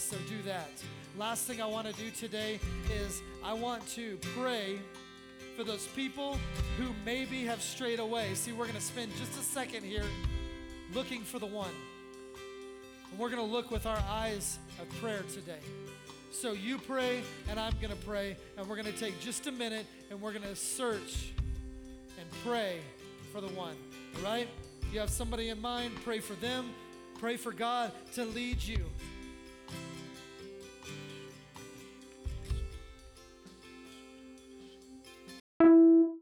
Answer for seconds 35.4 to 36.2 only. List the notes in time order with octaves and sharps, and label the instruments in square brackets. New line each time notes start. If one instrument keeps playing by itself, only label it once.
[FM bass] E4